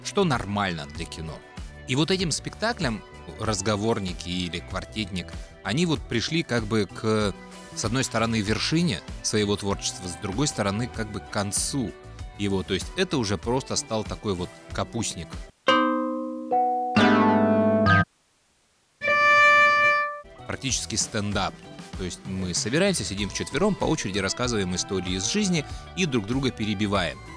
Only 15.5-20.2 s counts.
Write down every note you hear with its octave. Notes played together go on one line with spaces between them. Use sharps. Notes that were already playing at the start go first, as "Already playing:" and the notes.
B3 D#4 C5 D6
B4 F#5
G#2 G#3 A3 B3 D4 G4
G2 E3 F3 D#6 G6
D5